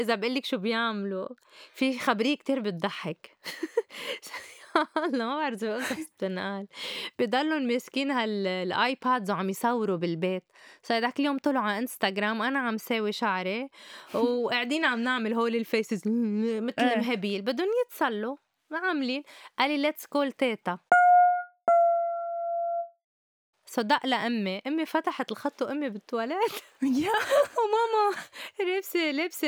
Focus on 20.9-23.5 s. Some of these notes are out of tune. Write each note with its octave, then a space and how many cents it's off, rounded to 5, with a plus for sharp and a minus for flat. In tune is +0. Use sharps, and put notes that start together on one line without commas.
F5 +40
F5 -40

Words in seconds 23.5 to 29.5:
دق لأمي. أمي فتحت الخط وأمي بالتواليت. يا. وماما لابسة لابسة